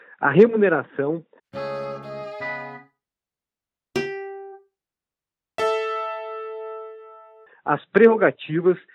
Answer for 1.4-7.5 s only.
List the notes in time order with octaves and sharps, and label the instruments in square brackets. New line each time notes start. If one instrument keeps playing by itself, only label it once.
[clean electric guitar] C#2 A3 [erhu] G#4 [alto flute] C#5
[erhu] G#4 [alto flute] D#5
[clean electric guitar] C#3 B3 B4
[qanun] G4
[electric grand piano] A4 E5